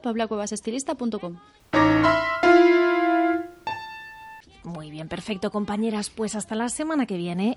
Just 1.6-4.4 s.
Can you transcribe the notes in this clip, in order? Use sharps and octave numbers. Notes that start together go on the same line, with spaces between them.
A1 D#4 C#5 A#5 D6 A#6
E5 B5 C6 F6
E4 F4 F5
A5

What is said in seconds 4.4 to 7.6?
Muy bien, perfecto, compañeras. Pues hasta la semana que viene